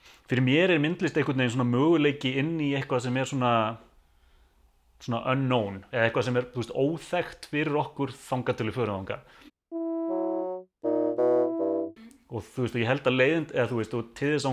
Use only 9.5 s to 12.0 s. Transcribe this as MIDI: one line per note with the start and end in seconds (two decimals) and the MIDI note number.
9.73 10.42 64
10.09 10.57 54
10.84 11.11 46
10.84 11.10 63
11.18 11.45 47
11.18 11.86 64
11.59 11.83 43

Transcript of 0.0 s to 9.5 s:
Fyrir mér er myndlist einhvern veginn svona möguleiki inn í eitthvað sem er svona, svona unknown, eða eitthvað sem er, veist, óþekkt fyrir okkur þangað til í förðanga